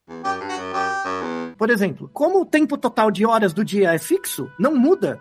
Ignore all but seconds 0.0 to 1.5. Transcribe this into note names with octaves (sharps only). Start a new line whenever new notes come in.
E2
F#2 G4
G2
F#4
F#2
F#2 G4
F#2
E2